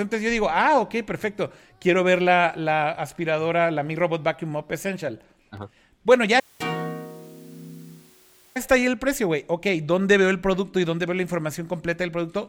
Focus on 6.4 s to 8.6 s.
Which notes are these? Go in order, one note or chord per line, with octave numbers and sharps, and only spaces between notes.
E3 A#3 C4 D#4 F#4 A#4